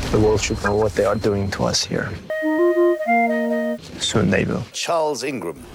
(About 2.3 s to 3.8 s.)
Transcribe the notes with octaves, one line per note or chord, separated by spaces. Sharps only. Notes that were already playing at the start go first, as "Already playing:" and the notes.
Already playing: D#5
D#4
F4
F4
D#5
A#3 F5
D#5
D#5